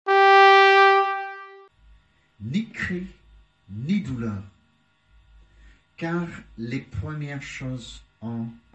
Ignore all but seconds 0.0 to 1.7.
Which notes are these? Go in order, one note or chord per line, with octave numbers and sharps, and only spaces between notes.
G4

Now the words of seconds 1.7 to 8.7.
ni cri, ni douleur, car les premières choses ont